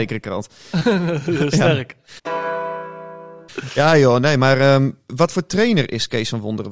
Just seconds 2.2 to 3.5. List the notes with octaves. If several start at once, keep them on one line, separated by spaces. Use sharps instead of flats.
E3 G3 C#4 E4 B4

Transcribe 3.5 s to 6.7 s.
Ja joh, nee, maar ehm, wat voor trainer is Kees van Wonderen?